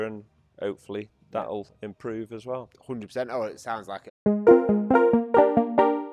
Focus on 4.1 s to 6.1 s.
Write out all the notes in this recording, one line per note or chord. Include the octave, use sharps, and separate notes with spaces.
G#3
C4 F4 A#4
G#3
C4 F4 A#4
A#3
D4 G4 A#4
A#3
D4 G4 A#4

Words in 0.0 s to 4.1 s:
and hopefully that'll improve as well. hundred percent. Oh, it sounds like it